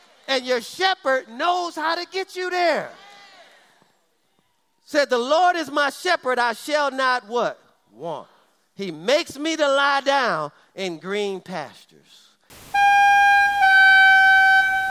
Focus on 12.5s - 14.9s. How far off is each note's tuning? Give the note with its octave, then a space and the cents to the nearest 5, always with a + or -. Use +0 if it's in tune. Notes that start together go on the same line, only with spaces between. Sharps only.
G5 +45
G5 -35